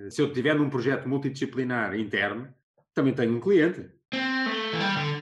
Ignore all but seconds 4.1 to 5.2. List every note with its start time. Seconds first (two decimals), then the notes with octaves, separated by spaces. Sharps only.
4.13 C4
4.46 A3
4.73 E3
4.80 G3
4.97 D3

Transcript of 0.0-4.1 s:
Se eu estiver num projeto multidisciplinar interno, também tenho um cliente,